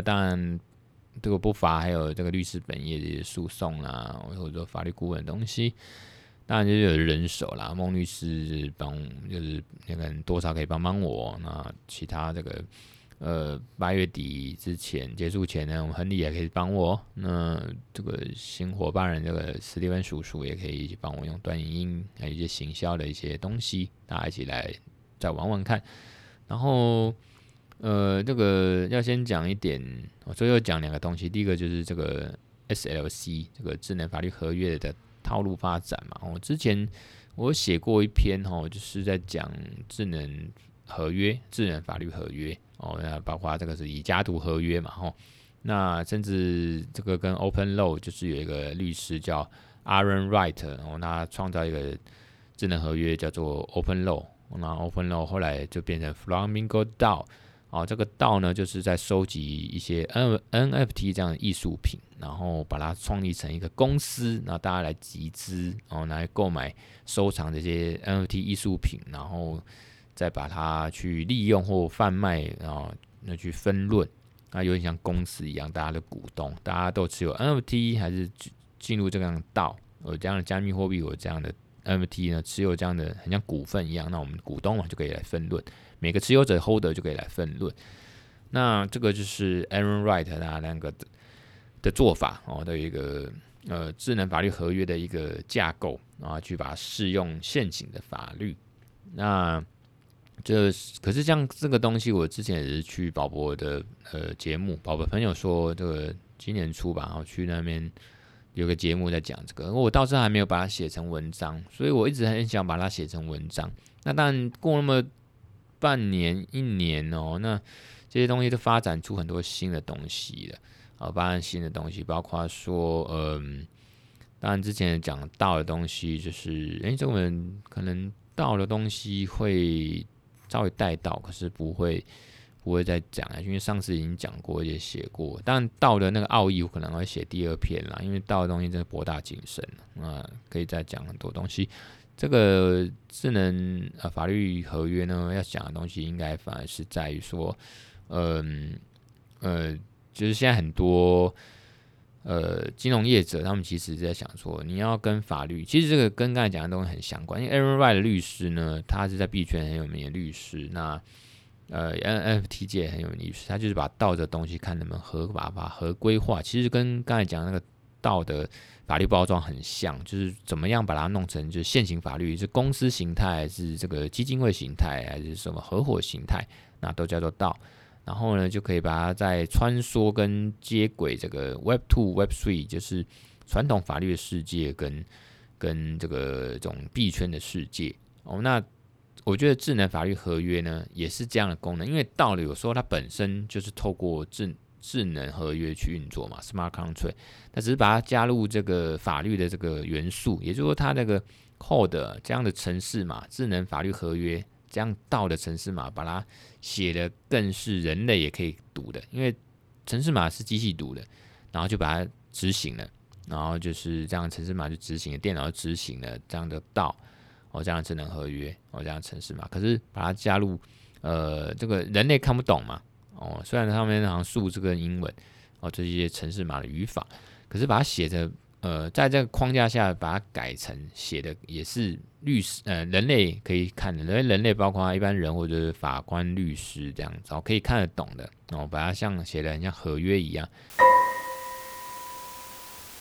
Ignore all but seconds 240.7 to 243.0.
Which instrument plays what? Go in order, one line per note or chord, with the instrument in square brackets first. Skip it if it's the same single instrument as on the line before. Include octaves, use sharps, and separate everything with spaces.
[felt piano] C5 B5 A#6